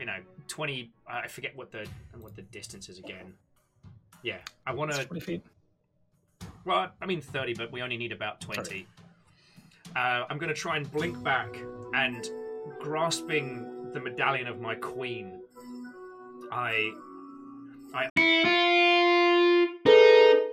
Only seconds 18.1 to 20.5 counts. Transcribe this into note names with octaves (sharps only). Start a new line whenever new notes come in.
E4 C#7
F4
D#4 G#4 A4 B4